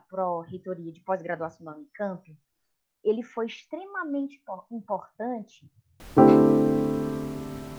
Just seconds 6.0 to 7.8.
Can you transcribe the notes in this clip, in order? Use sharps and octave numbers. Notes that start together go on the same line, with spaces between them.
D3 A3 C4 E4 G4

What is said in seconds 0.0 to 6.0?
Pró-Reitoria de Pós-Graduação da Unicamp, ele foi extremamente importante